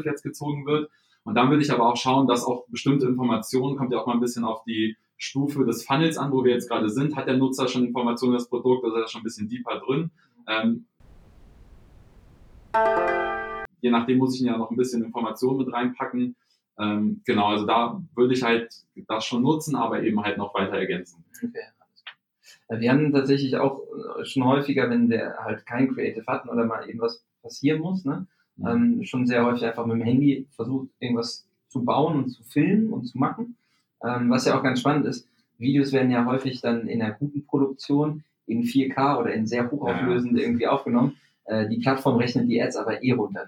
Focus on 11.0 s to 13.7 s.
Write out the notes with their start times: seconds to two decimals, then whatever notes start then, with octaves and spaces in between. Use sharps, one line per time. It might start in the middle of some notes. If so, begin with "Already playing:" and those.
12.74 A3
12.85 G4
12.96 F3
13.08 G4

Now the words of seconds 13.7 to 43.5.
je nachdem muss ich ihn ja noch ein bisschen Informationen mit reinpacken. Ähm, genau, also da würde ich halt das schon nutzen, aber eben halt noch weiter ergänzen. Okay. Wir haben tatsächlich auch schon häufiger, wenn wir halt kein Creative hatten oder mal irgendwas passieren muss, ne, mhm. ähm, schon sehr häufig einfach mit dem Handy versucht, irgendwas zu bauen und zu filmen und zu machen. Ähm, was ja auch ganz spannend ist, Videos werden ja häufig dann in einer guten Produktion in 4K oder in sehr hochauflösend ja. irgendwie aufgenommen. Äh, die Plattform rechnet die Ads aber eh runter.